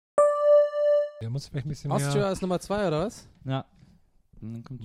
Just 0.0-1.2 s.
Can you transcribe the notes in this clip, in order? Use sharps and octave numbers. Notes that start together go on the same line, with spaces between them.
D5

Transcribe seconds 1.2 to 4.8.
Da muss vielleicht ein bisschen Austria mehr. ist Nummer zwei, oder was? Ja. Und dann kommt.